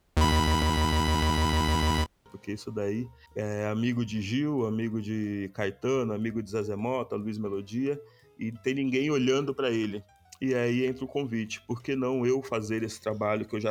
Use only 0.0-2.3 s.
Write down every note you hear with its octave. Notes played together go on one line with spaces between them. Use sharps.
D#2 B5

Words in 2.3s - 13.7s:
Porque isso daí é amigo de Gil, amigo de Caetano, amigo de Zezé Mota, Luiz Melodia, e tem ninguém olhando para ele. E aí entra o convite, por que não eu fazer esse trabalho que eu já